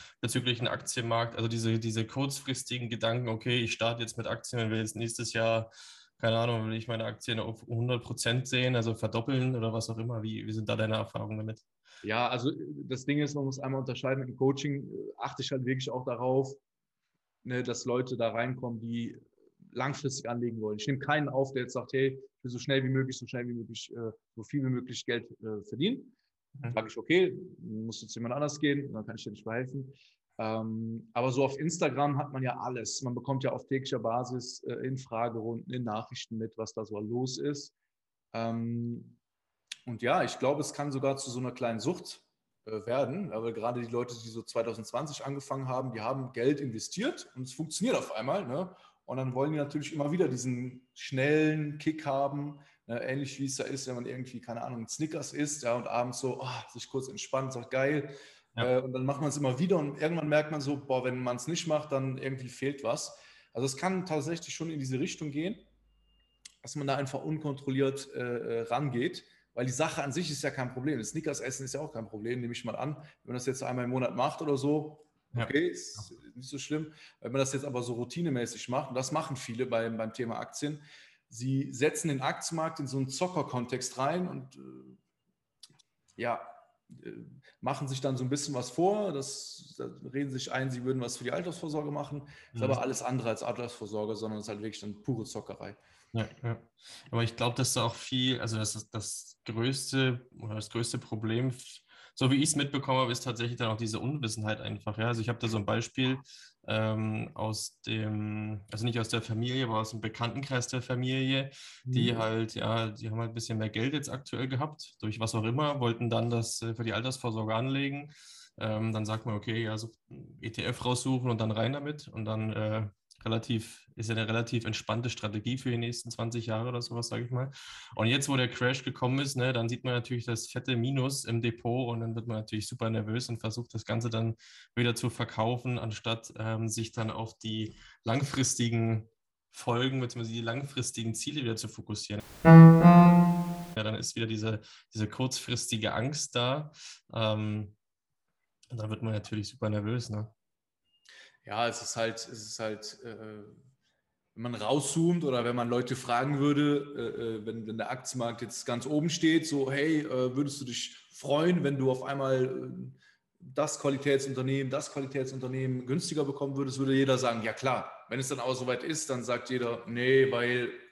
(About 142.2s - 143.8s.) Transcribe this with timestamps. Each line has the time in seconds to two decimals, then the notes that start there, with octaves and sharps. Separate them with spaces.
142.45 E3
142.82 F3